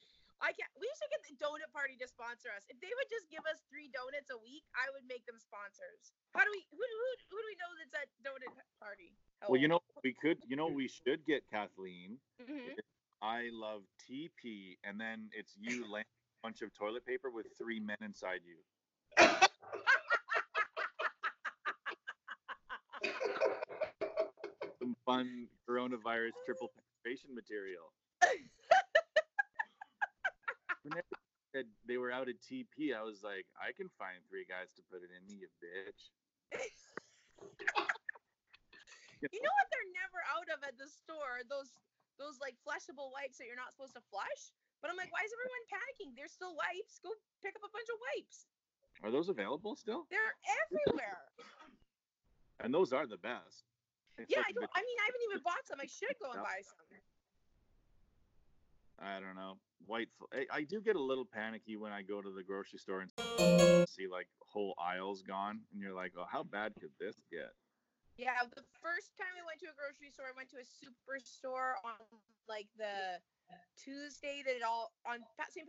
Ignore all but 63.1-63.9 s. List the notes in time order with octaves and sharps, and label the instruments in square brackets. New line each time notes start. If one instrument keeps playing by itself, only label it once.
[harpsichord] A#3
F3 D#5 D#6
F3 C#5 C#6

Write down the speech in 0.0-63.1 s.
I can't. We should get the donut party to sponsor us. If they would just give us three donuts a week, I would make them sponsors. How do we? Who, who, who do we know that's at donut party? Well, you know, we could, you know, we should get Kathleen. Mhm. I love TP, and then it's you laying a bunch of toilet paper with three men inside you. Some fun coronavirus triple penetration material. Whenever they said they were out at TP, I was like, I can find three guys to put it in me, you bitch. You know what they're never out of at the store? Those those like flushable wipes that you're not supposed to flush. But I'm like, why is everyone panicking? There's still wipes. Go pick up a bunch of wipes. Are those available still? They're everywhere. And those are the best. It's yeah, I don't. I mean, I haven't even bought some. I should go and buy some. I don't know. White. I, I do get a little panicky when I go to the grocery store and